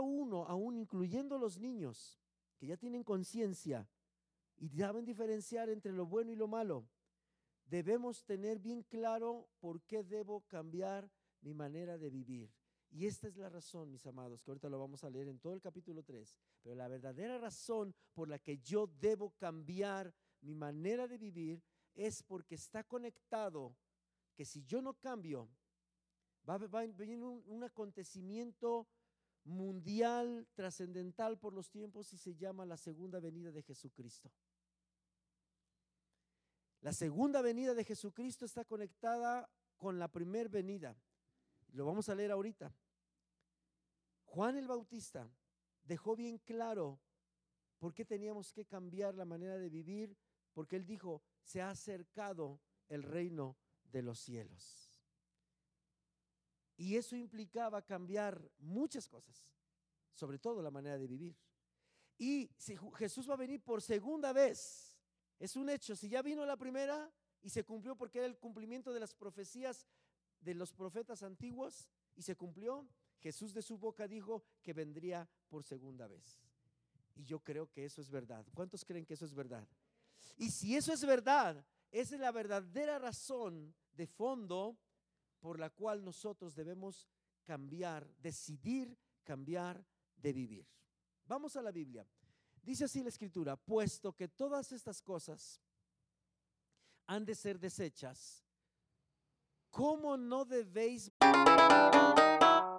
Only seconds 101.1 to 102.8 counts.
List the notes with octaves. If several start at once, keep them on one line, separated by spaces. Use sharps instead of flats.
C#3 G4
F4
E3 E4
E4
G3 D4
C#3 D4
D#3 D#4
F#3 E4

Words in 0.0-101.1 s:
uno, aún incluyendo los niños, que ya tienen conciencia y saben diferenciar entre lo bueno y lo malo, debemos tener bien claro por qué debo cambiar mi manera de vivir. Y esta es la razón, mis amados, que ahorita lo vamos a leer en todo el capítulo 3. Pero la verdadera razón por la que yo debo cambiar mi manera de vivir es porque está conectado que si yo no cambio, va, a venir un acontecimiento mundial, trascendental por los tiempos y se llama la segunda venida de Jesucristo. La segunda venida de Jesucristo está conectada con la primera venida. Lo vamos a leer ahorita. Juan el Bautista dejó bien claro por qué teníamos que cambiar la manera de vivir, porque Él dijo, se ha acercado el reino de los cielos. Y eso implicaba cambiar muchas cosas, sobre todo la manera de vivir. Y si Jesús va a venir por segunda vez, es un hecho, si ya vino la primera y se cumplió porque era el cumplimiento de las profecías de los profetas antiguos y se cumplió, Jesús de su boca dijo que vendría por segunda vez. Y yo creo que eso es verdad. ¿Cuántos creen que eso es verdad? Y si eso es verdad, esa es la verdadera razón de fondo por la cual nosotros debemos cambiar, decidir cambiar de vivir. Vamos a la Biblia. Dice así la escritura, puesto que todas estas cosas han de ser desechas, ¿cómo no debéis